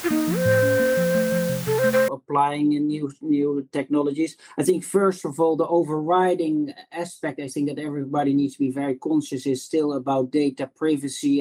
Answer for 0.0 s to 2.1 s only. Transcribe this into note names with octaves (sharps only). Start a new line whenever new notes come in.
F4
A#3 D#4
F3
C5
A2
C#4
A#3
F3
A3
F3
C3
C3 A4
A3 C5
C5